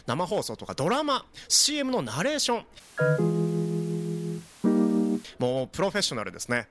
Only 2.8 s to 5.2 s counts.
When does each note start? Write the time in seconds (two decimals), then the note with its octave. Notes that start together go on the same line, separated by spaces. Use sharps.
2.98 D3 D#3 B4 D#5 F6 G#6
3.18 E3 G#3 F4 G#4
4.64 G3 A#3 D#4 G4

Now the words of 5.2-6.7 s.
もうプロフェッショナルですね。